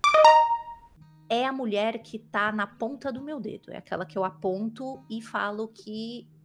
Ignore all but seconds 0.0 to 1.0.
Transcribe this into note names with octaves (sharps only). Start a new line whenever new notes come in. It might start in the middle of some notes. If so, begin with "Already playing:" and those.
D6
D#5
A#5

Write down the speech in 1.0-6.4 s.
é a mulher que tá na ponta do meu dedo. É aquela que eu aponto e falo que